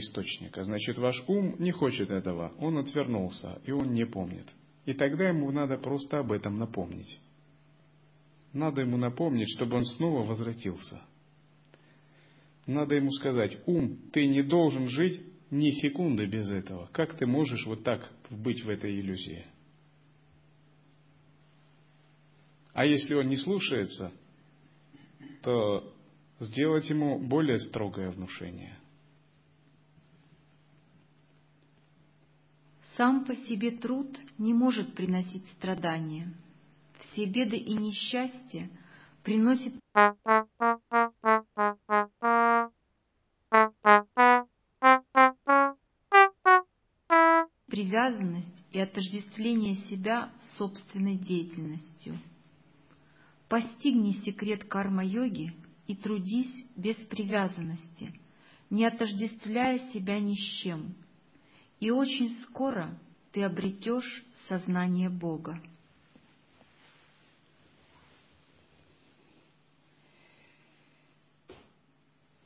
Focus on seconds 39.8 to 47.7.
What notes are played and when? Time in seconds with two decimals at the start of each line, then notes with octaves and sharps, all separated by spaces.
39.96 G#3
40.28 A3
40.61 A#3
40.93 A#3
41.25 A3
41.58 G#3
41.91 G#3
42.23 A#3
43.53 A3
43.86 G#3
44.18 B3
44.84 C4
45.16 C4
45.48 C#4
46.14 G4
46.46 F#4
47.11 E4